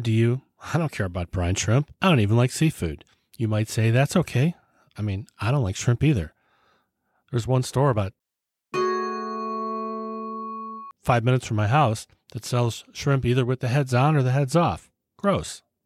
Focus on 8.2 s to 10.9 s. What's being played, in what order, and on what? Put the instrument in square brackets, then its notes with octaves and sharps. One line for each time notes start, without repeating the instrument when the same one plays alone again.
[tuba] A3 [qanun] F#4 G#4 D#5 [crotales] C#6